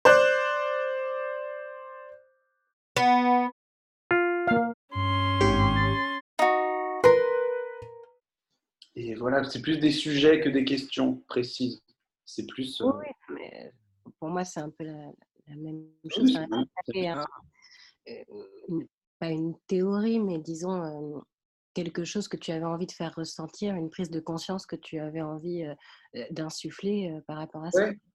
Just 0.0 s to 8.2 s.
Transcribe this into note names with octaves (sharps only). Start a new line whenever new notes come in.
C5 D5 F#6
B3
F4
A#3 F5
G2 C#4 C6
G#1 G4 C#5
A6
D#4 F#4
A#4 B4 C6